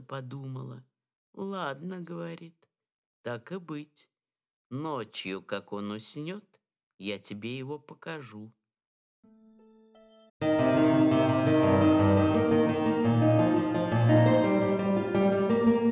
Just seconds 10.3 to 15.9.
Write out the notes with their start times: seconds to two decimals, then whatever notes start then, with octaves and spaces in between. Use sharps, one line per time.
10.41 D#3
10.59 C3
10.77 D#3
10.94 D#3
11.11 C3
11.29 C3
11.47 D#3
11.63 G2
11.81 D#3
11.99 G2
12.17 D#3
12.34 A#3
12.51 D#3
12.69 D#3
12.86 A#3
13.04 A#2
13.22 D#4
13.38 F3
13.56 F3
13.74 F3
13.91 A#2
14.09 D#4
14.26 C5
14.44 G3
14.61 G3
14.79 G3
14.97 F4
15.14 G3
15.32 G3
15.50 A#3
15.66 A#3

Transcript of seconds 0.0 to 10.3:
подумала. «Ладно,— говорит,— так и быть». Ночью, как он уснет, я тебе его покажу.